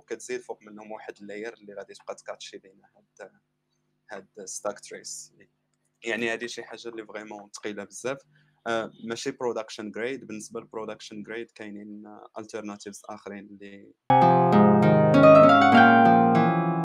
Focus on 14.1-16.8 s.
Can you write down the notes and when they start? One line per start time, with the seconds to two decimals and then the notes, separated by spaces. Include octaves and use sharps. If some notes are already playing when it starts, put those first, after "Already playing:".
Already playing: C3 F#5 G#5
14.21 F3
14.52 G#2
14.82 D#3
15.14 C#4
15.23 D#5
15.35 E5
15.43 C#4
15.49 F5
15.61 F#5
15.72 A#2 F5 G5
16.05 F3
16.35 E3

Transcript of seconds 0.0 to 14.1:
كتزيد فوق منهم واحد ال layer اللي غادي تبقى ت catch ي لينا هاد هاد stack trace يعني هذه شي حاجة اللي vraiment ثقيله بزاف. آه، ماشي production grade بالنسبة لل production grade كاينين alternatives آخرين اللي